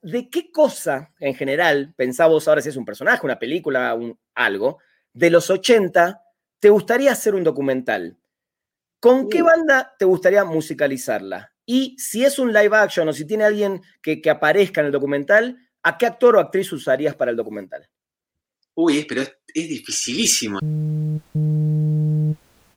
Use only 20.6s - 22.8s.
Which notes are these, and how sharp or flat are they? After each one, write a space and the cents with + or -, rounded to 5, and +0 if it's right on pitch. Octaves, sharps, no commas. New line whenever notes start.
D#3 -25
D#3 -30